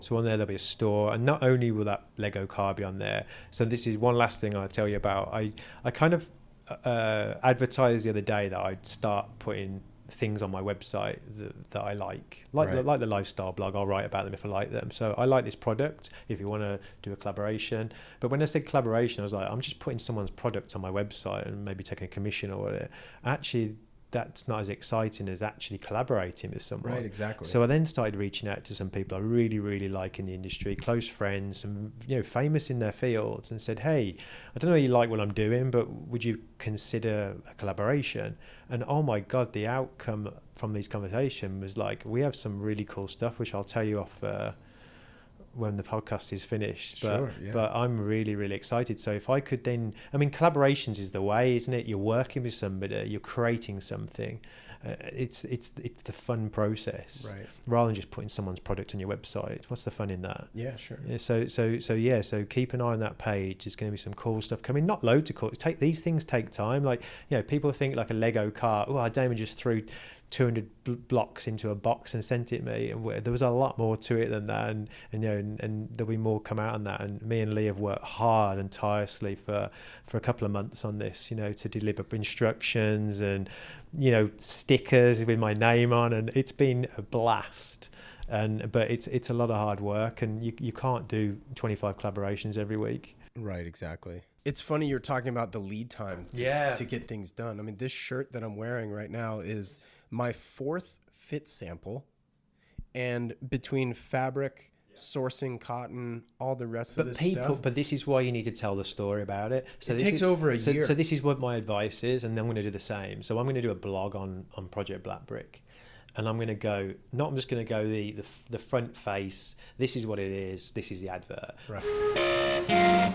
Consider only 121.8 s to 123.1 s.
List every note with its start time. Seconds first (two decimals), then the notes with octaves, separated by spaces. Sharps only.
121.83 G#4
122.16 F4 C#5 D#5
122.69 F#2 G#3 F4 F5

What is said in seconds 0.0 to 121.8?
So on there there'll be a store, and not only will that Lego car be on there. So this is one last thing I'll tell you about. I I kind of uh, advertised the other day that I'd start putting things on my website that, that I like, like the, like the lifestyle blog. I'll write about them if I like them. So I like this product. If you want to do a collaboration, but when I said collaboration, I was like, I'm just putting someone's product on my website and maybe taking a commission or whatever. Actually, that's not as exciting as actually collaborating with someone. Right. Exactly. So I then started reaching out to some people I really, really like in the industry, close friends, and you know, famous in their fields, and said, "Hey, I don't know if you like what I'm doing, but would you consider a collaboration?" And oh my god, the outcome from these conversations was like, we have some really cool stuff, which I'll tell you off. Uh, when the podcast is finished, but Sure, yeah. but I'm really really excited. So if I could then, I mean, collaborations is the way, isn't it? You're working with somebody, you're creating something. Uh, it's it's it's the fun process right. rather than just putting someone's product on your website. What's the fun in that? Yeah. Sure. Yeah, so so so yeah, so keep an eye on that page. There's going to be some cool stuff coming. Not loads of cool. Take these things take time. Like you know, people think like a Lego car. Oh, Damon just threw 200 bl- blocks into a box and sent it me. And there was a lot more to it than that. And and you know, and, and there'll be more come out on that. And me and Lee have worked hard and tirelessly for for a couple of months on this. You know, to deliver instructions and you know stickers with my name on, and it's been a blast and but it's it's a lot of hard work and you, you can't do 25 collaborations every week Right. Exactly. It's funny you're talking about the lead time. To, Yeah. To get things done. I mean, this shirt that I'm wearing right now is my fourth fit sample, and between fabric, sourcing cotton, all the rest of but this people stuff. but this is why you need to tell the story about it so It this takes is- over a so, year. so this is what my advice is and then i'm going to do the same so i'm going to do a blog on on project black brick and i'm going to go not i'm just going to go the, the the front face this is what it is this is the advert Right.